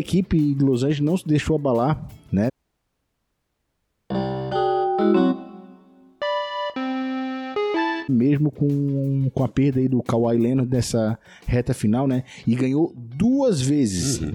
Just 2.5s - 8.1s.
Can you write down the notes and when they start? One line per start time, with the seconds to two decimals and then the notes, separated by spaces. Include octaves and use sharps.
4.10 C2 G3
4.52 D4 F#4 G#4 G5
4.99 G#3 E4 F#4
5.14 F#3 C4 F#4
6.22 D5 B5
6.76 C4
7.56 G#4
7.74 E4 A5 A6